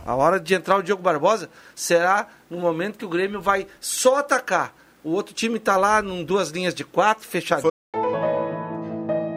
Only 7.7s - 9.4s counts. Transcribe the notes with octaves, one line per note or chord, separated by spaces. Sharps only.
A2 A4
B4
E3 C#5
D#5
E3
E3
A2
A2
E3 D#5